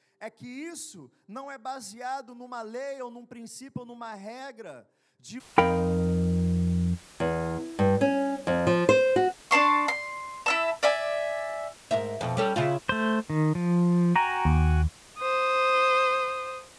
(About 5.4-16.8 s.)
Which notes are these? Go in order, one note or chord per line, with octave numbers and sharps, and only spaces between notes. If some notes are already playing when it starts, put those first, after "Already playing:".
F2 D#4 A#4 F5 G5 B5
E2
G2
C#4
F2
F3
C5
F#4
D4 A5 C6 C#6
C6
E4 E5 A5
D5 E5 G#5
G#2 A#4 E5
F2 B2
G3 C#4 A4
C#3 E4 F4
A3 C5
D#3
F3
F#4 G5 G#5 A#5
D#2
C5 D#6